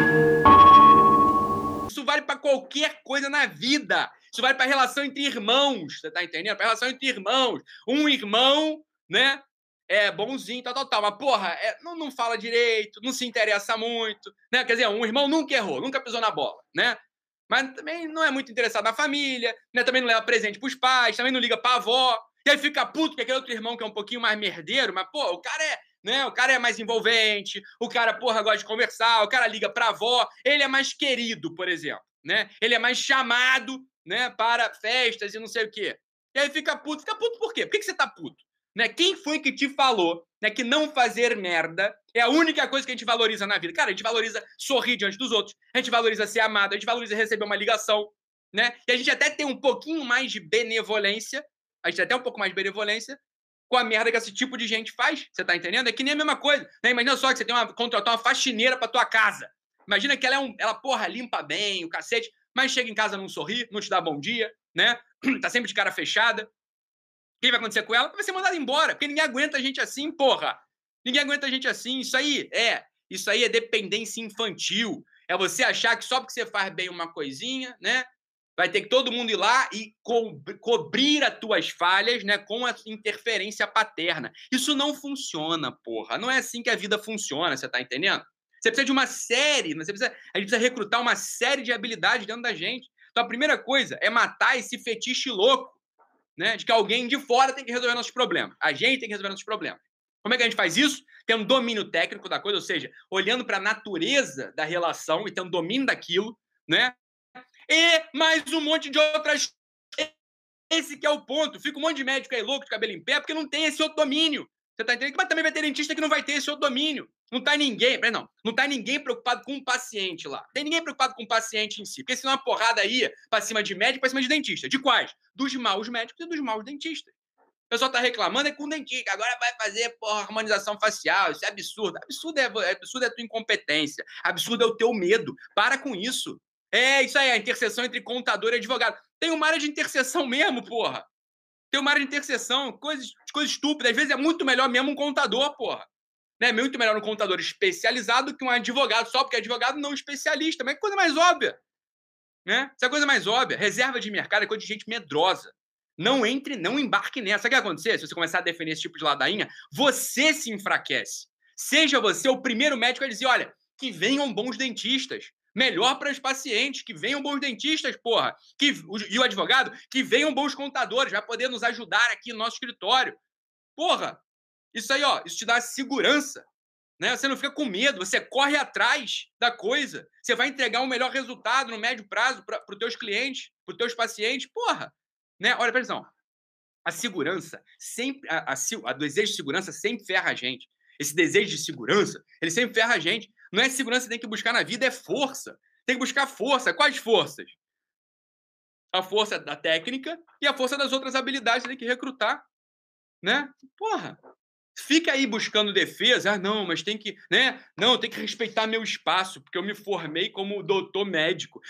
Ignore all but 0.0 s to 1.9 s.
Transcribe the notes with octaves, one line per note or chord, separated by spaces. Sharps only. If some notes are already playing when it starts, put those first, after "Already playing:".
Already playing: D#3 A#3 G#6
C#6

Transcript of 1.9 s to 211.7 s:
Isso vale para qualquer coisa na vida. Isso vale para relação entre irmãos. Você está entendendo? Para relação entre irmãos. Um irmão né? É bonzinho, tal, tal, tal. Mas, porra, é, não, não fala direito, não se interessa muito, né? Quer dizer, um irmão nunca errou, nunca pisou na bola, né? Mas também não é muito interessado na família, né? Também não leva presente pros pais, também não liga pra avó. E aí fica puto que aquele outro irmão que é um pouquinho mais merdeiro, mas, pô, o cara é, né? O cara é mais envolvente, o cara, porra, gosta de conversar, o cara liga pra avó, ele é mais querido, por exemplo, né? Ele é mais chamado, né, para festas e não sei o quê. E aí fica puto. Fica puto por quê? Por que, que você tá puto? Né? Quem foi que te falou né, que não fazer merda é a única coisa que a gente valoriza na vida? Cara, a gente valoriza sorrir diante dos outros, a gente valoriza ser amado, a gente valoriza receber uma ligação, né? E a gente até tem um pouquinho mais de benevolência, a gente até um pouco mais de benevolência com a merda que esse tipo de gente faz. Você tá entendendo? É que nem a mesma coisa. Né? Imagina só que você tem uma contratar uma faxineira para tua casa. Imagina que ela é um, ela porra limpa bem, o cacete, mas chega em casa não sorri, não te dá bom dia, né? Tá sempre de cara fechada. O que vai acontecer com ela? Vai ser mandada embora, porque ninguém aguenta a gente assim, porra. Ninguém aguenta a gente assim. Isso aí é, isso aí é dependência infantil. É você achar que só porque você faz bem uma coisinha, né? Vai ter que todo mundo ir lá e co cobrir as tuas falhas, né, com a interferência paterna. Isso não funciona, porra. Não é assim que a vida funciona, você tá entendendo? Você precisa de uma série, você precisa, a gente precisa recrutar uma série de habilidades dentro da gente. Então a primeira coisa é matar esse fetiche louco né, de que alguém de fora tem que resolver nossos problemas. A gente tem que resolver nossos problemas. Como é que a gente faz isso? Tendo domínio técnico da coisa, ou seja, olhando para a natureza da relação e tendo domínio daquilo, né? E mais um monte de outras. Esse que é o ponto. Fica um monte de médico aí louco de cabelo em pé porque não tem esse outro domínio. Você tá entendendo? Mas também vai ter dentista que não vai ter esse outro domínio. Não tá ninguém, não, não tá ninguém preocupado com o paciente lá. Tem ninguém preocupado com o paciente em si. Porque senão a porrada aí pra cima de médico, pra cima de dentista. De quais? Dos maus médicos e dos maus dentistas. O pessoal tá reclamando é com o dentista, agora vai fazer porra, harmonização facial, isso é absurdo. Absurdo é, absurdo é a tua incompetência, absurdo é o teu medo. Para com isso. É isso aí, a interseção entre contador e advogado. Tem uma área de interseção mesmo, porra. Tem uma área de interseção, coisas, coisas estúpidas. Às vezes é muito melhor mesmo um contador, porra né, muito melhor um contador especializado que um advogado, só porque é advogado não especialista. Mas é coisa mais óbvia. Né? Essa é coisa mais óbvia. Reserva de mercado é coisa de gente medrosa. Não entre, não embarque nessa. Sabe o que vai acontecer? Se você começar a defender esse tipo de ladainha, você se enfraquece. Seja você o primeiro médico a dizer: olha, que venham bons dentistas. Melhor para os pacientes, que venham bons dentistas, porra. Que, e o advogado, que venham bons contadores, vai poder nos ajudar aqui no nosso escritório. Porra, isso aí, ó, isso te dá segurança. Né? Você não fica com medo, você corre atrás da coisa. Você vai entregar um melhor resultado no médio prazo para os teus clientes, para os teus pacientes. Porra! Né? Olha, atenção. A segurança sempre. A, a, a desejo de segurança sempre ferra a gente. Esse desejo de segurança, ele sempre ferra a gente. Não é segurança que tem que buscar na vida, é força. Tem que buscar força. Quais forças? A força da técnica e a força das outras habilidades que tem que recrutar. Né? Porra! Fica aí buscando defesa, ah, não, mas tem que, né? Não, tem que respeitar meu espaço, porque eu me formei como doutor médico.